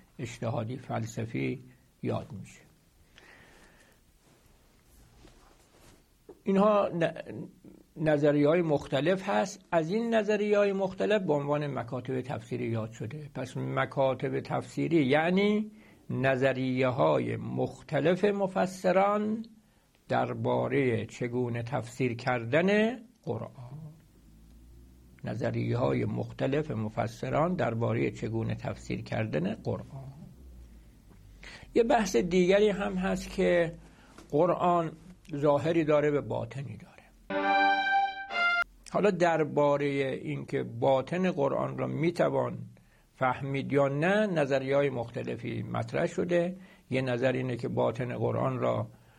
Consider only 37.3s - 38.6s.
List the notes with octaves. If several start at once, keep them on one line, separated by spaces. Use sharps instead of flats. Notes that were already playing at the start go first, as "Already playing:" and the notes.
Already playing: G3 D4
G5
F5